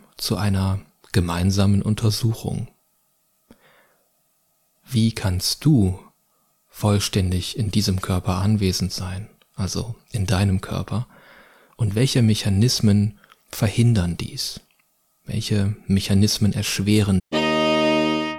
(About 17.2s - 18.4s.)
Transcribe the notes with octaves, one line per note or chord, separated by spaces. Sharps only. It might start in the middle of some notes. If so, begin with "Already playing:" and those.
D#2 D#4 D#5